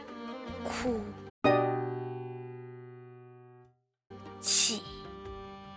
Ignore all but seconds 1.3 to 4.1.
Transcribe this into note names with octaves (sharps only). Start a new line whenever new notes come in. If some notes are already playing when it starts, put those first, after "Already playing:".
B2 D4 G4 D5 D#5 G5 D#6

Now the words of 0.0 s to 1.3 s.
哭